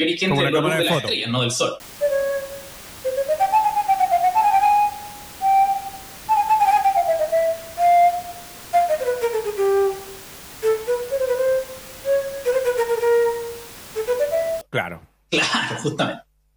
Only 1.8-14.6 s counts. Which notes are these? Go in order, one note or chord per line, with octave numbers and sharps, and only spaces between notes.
D5
C#5
C5
C#5
D#5
G5
A5
G#5
G#5
G5
F#5
F5
F#5
A5
G#5
G5
G#5
G5
A5
G#5
A5
G#5
G5
G#5
G5
F5
E5
D#5
E5
F5
F5
D#5
C5
B4
A#4
A4
G#4
G4
A4
B4
C#5
C5
B4
C5
C#5
B4
C5
B4
A#4
A#4
A4
A#4
A4
B4
D5
E5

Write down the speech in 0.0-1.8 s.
querés que entre la luz de de las estrellas, no del sol.